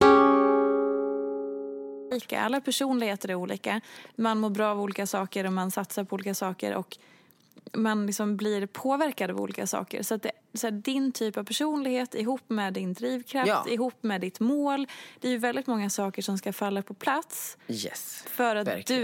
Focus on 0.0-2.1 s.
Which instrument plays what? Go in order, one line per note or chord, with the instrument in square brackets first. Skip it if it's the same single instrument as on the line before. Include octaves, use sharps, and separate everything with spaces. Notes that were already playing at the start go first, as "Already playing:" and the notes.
[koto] C#4 G4 [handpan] G#4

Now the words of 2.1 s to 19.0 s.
olika, alla personligheter är olika. Man mår bra av olika saker och man satsar på olika saker. Och man liksom blir påverkad av olika saker. Så att det, så här, din typ av personlighet ihop med din drivkraft, Ja. ihop med ditt mål. Det är ju väldigt många saker som ska falla på plats Yes. för att Verkligen.